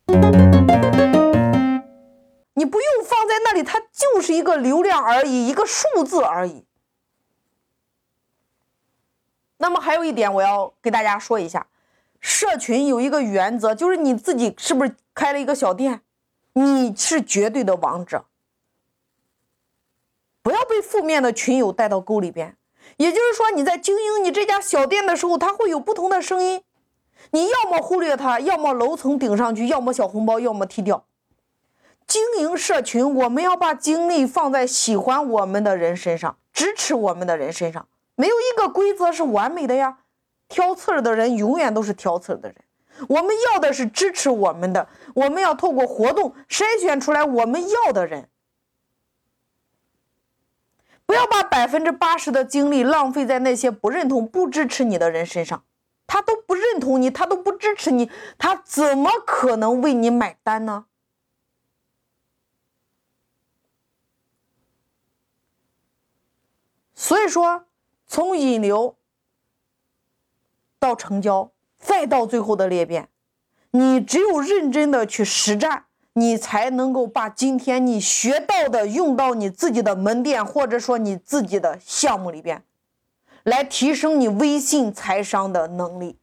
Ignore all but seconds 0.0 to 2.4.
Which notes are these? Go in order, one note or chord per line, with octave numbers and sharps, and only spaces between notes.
F#4
F#2
G#4
F#2
C5
C4 C#5
F5
A#2
C5
C4
C#5
D#4 D#5
A#2
C4